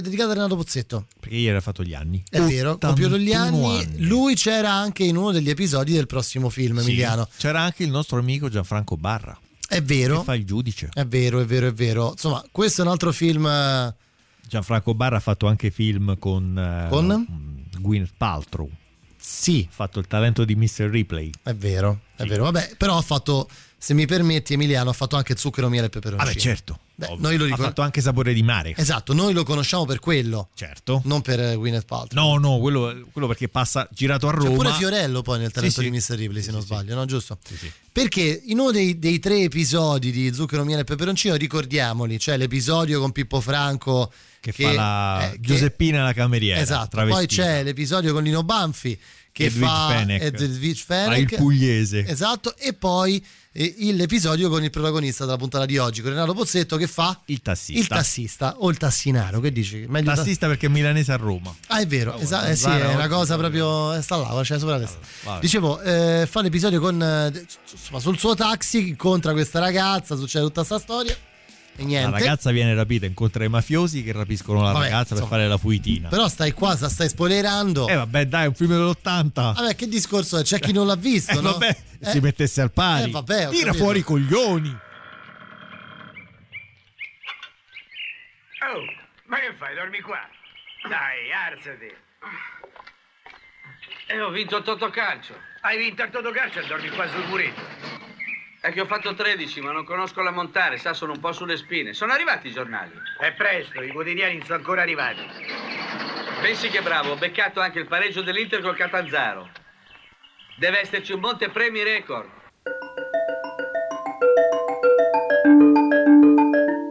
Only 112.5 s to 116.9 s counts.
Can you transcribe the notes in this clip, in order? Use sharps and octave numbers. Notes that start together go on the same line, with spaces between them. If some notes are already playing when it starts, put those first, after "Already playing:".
C5
B5
C5
E5
C5
B5
C5
E5
C6
G5
B4
E5
C6
G5
B4
E5
A5
D5
D4
A4
A5
D5
D4
A4
A5
D5
E4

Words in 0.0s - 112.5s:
dedicata a Renato Pozzetto. Perché ieri ha fatto gli anni. È vero, compiuto gli 81 anni. Lui c'era anche in uno degli episodi del prossimo film, Sì. Emiliano. C'era anche il nostro amico Gianfranco Barra. È vero. Che fa il giudice. È vero, è vero, è vero. Insomma, questo è un altro film. eh, Gianfranco Barra ha fatto anche film con, eh, Con? mm, Gwyneth Paltrow. Sì. Ha fatto il talento di Mr. Ripley. È vero, è vero. Vabbè, però ha fatto se mi permetti Emiliano ha fatto anche zucchero, miele e peperoncino. Vabbè, certo. Beh, noi lo ha ricor- fatto anche sapore di mare. Esatto, noi lo conosciamo per quello. Certo. Non per eh, Gwyneth Paltrow. No, no, quello, quello perché passa girato a C'è Roma. pure Fiorello poi nel talento Sì, sì. di Mr. Ripley, se non sbaglio, no? Giusto? Perché in uno dei, dei tre episodi di Zucchero, Miele e Peperoncino, ricordiamoli, c'è l'episodio con Pippo Franco Che, fa la eh, che- Giuseppina la cameriera. Esatto, poi travestita. c'è l'episodio con Lino Banfi che Edwige fa Fenech. Edwige Fa Fenech. il pugliese. Esatto, e poi eh, l'episodio con il protagonista della puntata di oggi, con Renato Pozzetto che fa il tassista. il tassista o il tassinaro, che dici? Meglio ta- Tassista perché è milanese a Roma. Ah, è vero, esatto, eh sì, è una cosa proprio. Sta là, c'è sopra la testa. Dicevo, eh, fa l'episodio con. eh, insomma, sul suo taxi, incontra questa ragazza, succede tutta sta storia. E niente. La ragazza viene rapita, incontra i mafiosi che rapiscono la Vabbè, ragazza per insomma. fare la fuitina. Però stai qua, sta- stai spoilerando. Eh vabbè, dai, è un film dell'80. Vabbè, che discorso è? C'è chi non l'ha visto, Eh, no? vabbè, Eh, si mettesse al pari. Eh, vabbè, Tira capito. fuori i coglioni. Oh, ma che fai? Dormi qua? Dai, alzati. E ho vinto il Totocalcio. Hai vinto il Totocalcio e dormi qua sul muretto. È che ho fatto 13, ma non conosco la montare, sa, sono un po' sulle spine. Sono arrivati i giornali. È presto, i quotidiani non sono ancora arrivati. Pensi che bravo, ho beccato anche il pareggio dell'Inter col Catanzaro. Deve esserci un montepremi record.